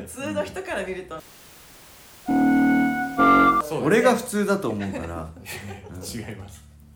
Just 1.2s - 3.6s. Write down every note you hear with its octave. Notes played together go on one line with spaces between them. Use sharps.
D#1 F#5
F#1 F5 D6